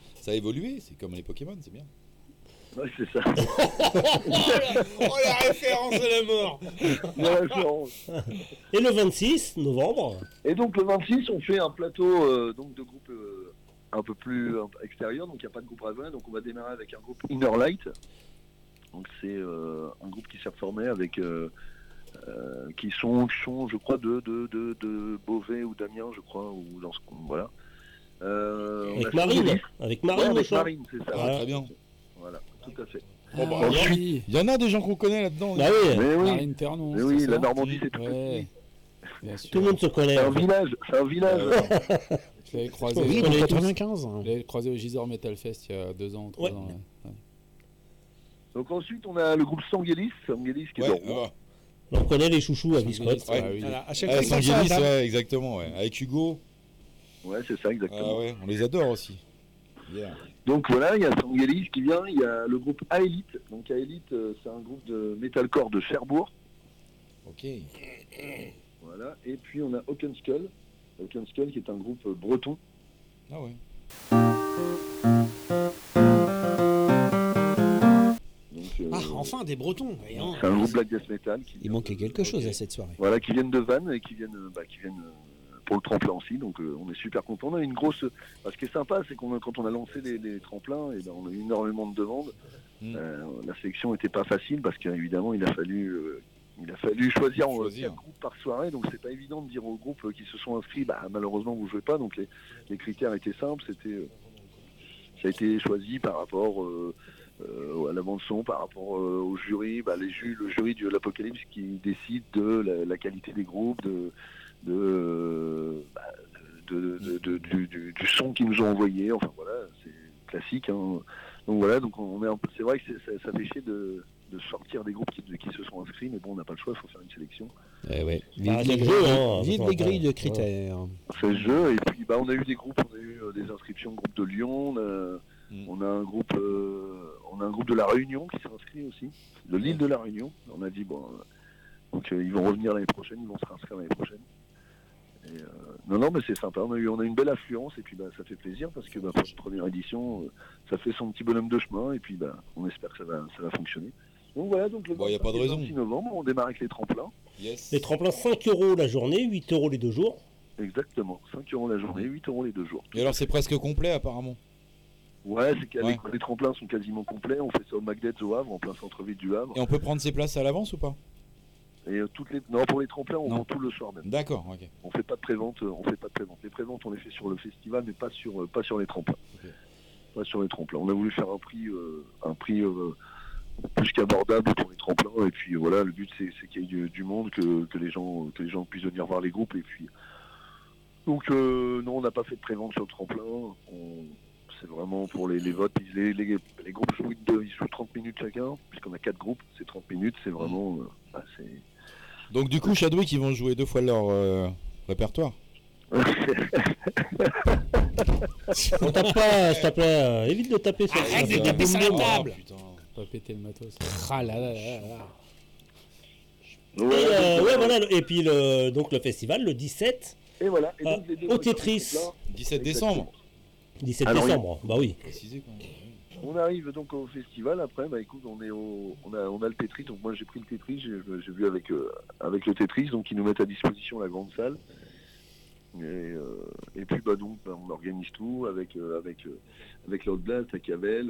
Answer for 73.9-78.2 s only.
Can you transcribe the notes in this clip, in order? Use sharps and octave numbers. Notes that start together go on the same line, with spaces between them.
A#2 D#4 G4
F3
A#2
F3
A#2 F3 G#3
G3
F3
F3
C3 G3
G3
D#3 G3
F3 G#3
C3 G3 A#3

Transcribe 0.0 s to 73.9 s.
ça a évolué, c'est comme les Pokémon, c'est bien. Ouais, c'est ça. oh la référence de la mort La référence. Et le 26 novembre? Et donc le 26, on fait un plateau euh, donc de groupe euh, un peu plus extérieur, donc il n'y a pas de groupe Raven, donc on va démarrer avec un groupe Inner Light. Donc c'est euh, un groupe qui s'est reformé avec euh, euh, qui sont, qui sont je crois de, de, de, de Beauvais ou d'Amiens je crois ou dans ce voilà. Euh, Avec fait Marine. Avec Marine Ouais, avec. Marine, c'est ça. Voilà. Très bien. Voilà, tout à fait. Bon, bah, Ensuite, il y en a des gens qu'on connaît là-dedans. Bah oui. mais oui, Marine Ternon, mais oui la Normandie c'est tout Ouais. Tout le monde se connaît. C'est un village, c'est un village. Je l'avais croisé, Oui, On en connaît tous. 95. je l'avais croisé au Gisors Metal Fest il y a deux ans, trois Ouais. ans. ouais. Donc ensuite on a le groupe Sanguelis, Sanguelis qui est Ouais, ouais. On connaît les chouchous à Biscotte. Ouais. Ah oui. Voilà, à chaque Ouais, fois ça, ouais, exactement, ouais. Avec Hugo, Ouais, c'est ça exactement. ah ouais, on les adore aussi. Yeah. Donc voilà, il y a Sangelis qui vient, il y a le groupe Aelite. Donc Aelite, euh, c'est un groupe de metalcore de Cherbourg. Ok. Voilà. Et puis on a Oaken Skull. Oaken Skull qui est un groupe breton. Ah ouais.